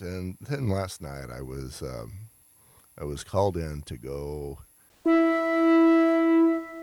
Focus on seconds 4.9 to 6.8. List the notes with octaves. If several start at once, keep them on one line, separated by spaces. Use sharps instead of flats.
E4 E5